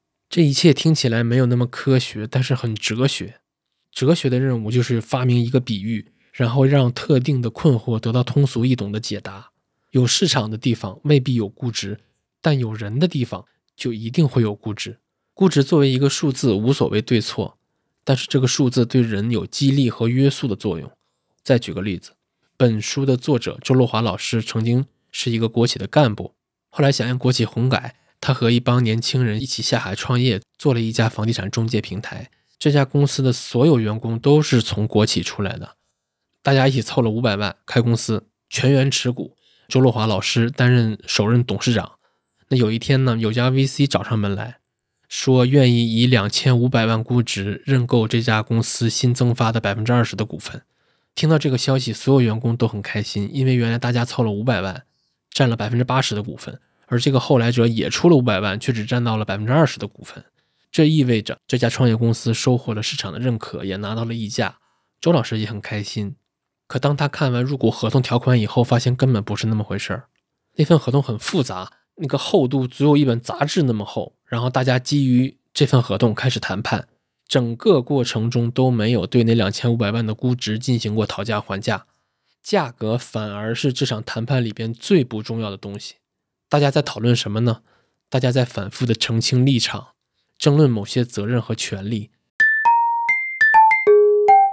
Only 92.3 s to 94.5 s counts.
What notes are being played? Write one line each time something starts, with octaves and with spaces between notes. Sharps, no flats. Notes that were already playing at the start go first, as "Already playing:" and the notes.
A6
A#5
C7
A6
A5
C7
G#4
G5